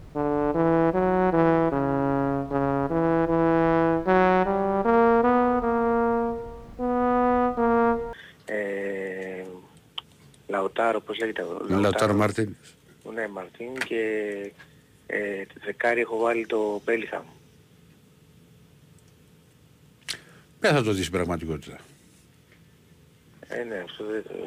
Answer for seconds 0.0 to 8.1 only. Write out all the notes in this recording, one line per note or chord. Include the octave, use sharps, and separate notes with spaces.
D3
E3
F#3
E3
C#3
C#3
E3
E3
F#3
G3
A#3
B3
A#3
B3
A#3